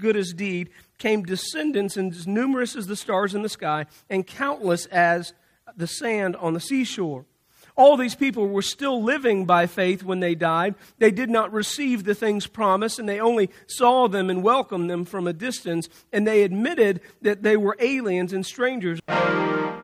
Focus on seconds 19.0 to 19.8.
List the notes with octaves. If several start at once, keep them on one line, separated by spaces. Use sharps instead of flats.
D#3 F3 G3 A#3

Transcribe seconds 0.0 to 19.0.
good as deed, came descendants as numerous as the stars in the sky, and countless as the sand on the seashore. All these people were still living by faith when they died. They did not receive the things promised, and they only saw them and welcomed them from a distance, and they admitted that they were aliens and strangers